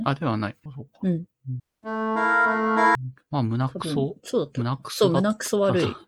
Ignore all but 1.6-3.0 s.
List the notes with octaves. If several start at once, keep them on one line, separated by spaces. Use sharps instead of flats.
A3
E4 A#4 F5
A3
E4 A#4 F5